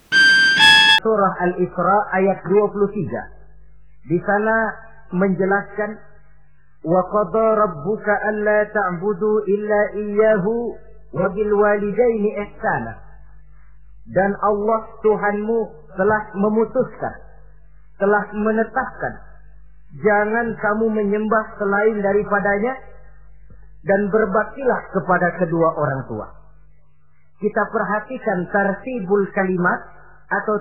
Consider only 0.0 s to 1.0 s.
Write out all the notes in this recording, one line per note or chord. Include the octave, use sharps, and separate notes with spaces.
G6
A5 G#6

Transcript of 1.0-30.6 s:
surah Al-Isra ayat 23. Di sana menjelaskan alla ta'budu illa iyyahu wa bil walidaini ihsana. Dan Allah Tuhanmu telah memutuskan, telah menetapkan jangan kamu menyembah selain daripadanya dan berbaktilah kepada kedua orang tua. kita perhatikan tertibul kalimat atau